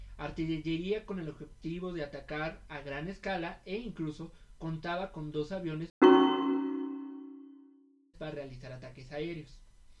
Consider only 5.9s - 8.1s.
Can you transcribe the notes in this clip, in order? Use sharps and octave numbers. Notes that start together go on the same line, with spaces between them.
C#4 D#4 F#4 A#5 C6 C#6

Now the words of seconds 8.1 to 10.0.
para realizar ataques aéreos.